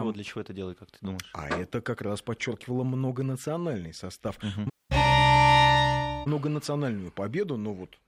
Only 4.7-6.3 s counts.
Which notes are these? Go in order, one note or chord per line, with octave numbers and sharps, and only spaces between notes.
C2 D4 A#5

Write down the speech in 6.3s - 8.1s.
многонациональную победу, но вот...